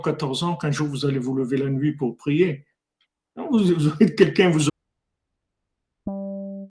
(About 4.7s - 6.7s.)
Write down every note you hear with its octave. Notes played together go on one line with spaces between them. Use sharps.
G3